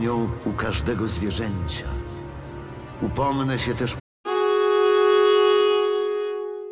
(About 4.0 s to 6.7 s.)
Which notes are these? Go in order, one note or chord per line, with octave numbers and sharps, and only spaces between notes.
F#4 G#4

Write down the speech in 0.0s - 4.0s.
nią u każdego zwierzęcia. Upomnę się też